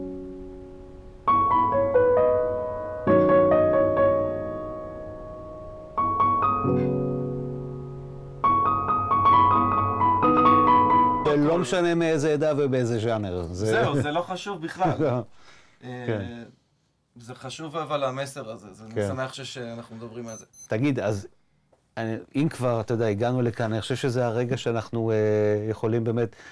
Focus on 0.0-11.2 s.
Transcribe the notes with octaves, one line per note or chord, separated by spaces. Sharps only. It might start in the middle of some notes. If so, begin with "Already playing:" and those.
Already playing: F#3 C#4
C#6
B5
C#5
B4
D#5
D#3 F#3 C#4 C#5
C#5
D#5
C#5
C#5
C#6
C#6
D#6
C#3 F#3 B3
C#6
D#6
D#6
C#6
C#6
B5
D#6
C#6
D#6
C#6
B5
D#3 B3 D#6
D#6
C#6
B5
B5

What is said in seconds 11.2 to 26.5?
ולא משנה מאיזה עדה ובאיזה ז'אנר. זה... זהו, זה לא חשוב בכלל. לא. אה, כן. זה חשוב אבל המסר הזה, זה, כן. שמח שאנחנו מדברים על זה. תגיד, אז אני, אם כבר, אתה יודע, הגענו לכאן, אני חושב שזה הרגע שאנחנו אה, יכולים באמת